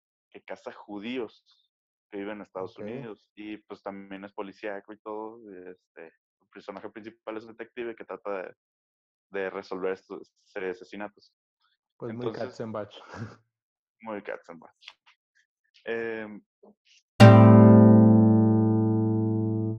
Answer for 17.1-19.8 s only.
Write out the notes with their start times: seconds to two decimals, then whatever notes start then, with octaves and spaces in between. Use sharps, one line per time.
17.20 A2 G3 C4